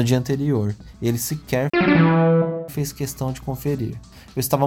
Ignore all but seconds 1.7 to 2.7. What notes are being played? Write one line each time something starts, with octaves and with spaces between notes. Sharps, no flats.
F4
F#3
D4
E3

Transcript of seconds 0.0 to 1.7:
dia anterior. Ele sequer